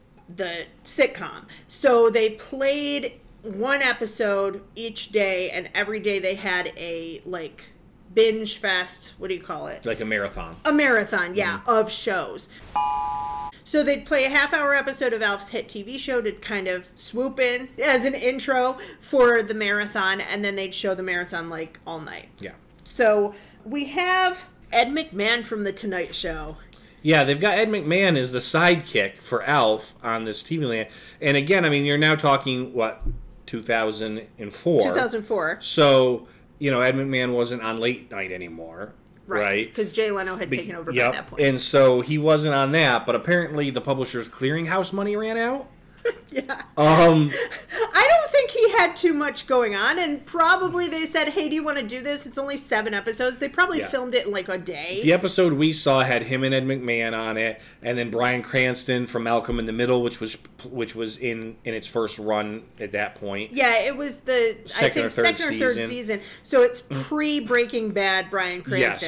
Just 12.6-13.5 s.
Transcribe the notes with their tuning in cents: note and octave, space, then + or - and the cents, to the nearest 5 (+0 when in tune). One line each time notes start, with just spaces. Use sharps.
G#5 +20 B5 +0 D6 +10